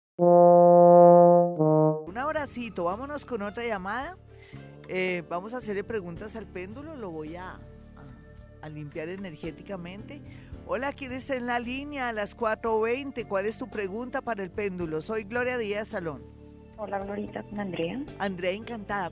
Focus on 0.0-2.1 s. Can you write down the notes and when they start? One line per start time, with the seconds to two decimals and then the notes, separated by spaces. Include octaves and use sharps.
0.21 F3
1.58 D#3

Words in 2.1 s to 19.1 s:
Un abracito, vámonos con otra llamada. Eh, vamos a hacerle preguntas al péndulo, lo voy a, a, limpiar energéticamente. Hola, ¿quién está en la línea a las 4.20? ¿Cuál es tu pregunta para el péndulo? Soy Gloria Díaz Salón. Hola, Glorita, con Andrea. Andrea, encantada.